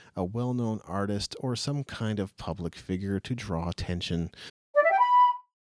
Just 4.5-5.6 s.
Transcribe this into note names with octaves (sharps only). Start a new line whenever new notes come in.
D5
E5
G5
B5